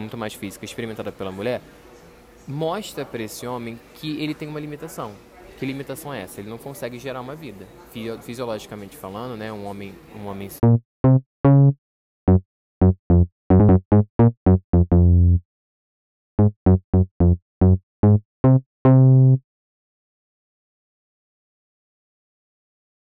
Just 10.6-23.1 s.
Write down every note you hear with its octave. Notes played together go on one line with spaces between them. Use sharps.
A#2
C3
C#3
F#2
F#2
F2
F#2
G#2
F#2
G#2
A#2
F#2
F2
F2
G#2
F#2
F#2
F2
F#2
G#2
C3
C3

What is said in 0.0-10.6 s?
muito mais física, experimentada pela mulher, mostra para esse homem que ele tem uma limitação, que limitação é essa? Ele não consegue gerar uma vida. Fisiologicamente falando, né, um homem, um homem,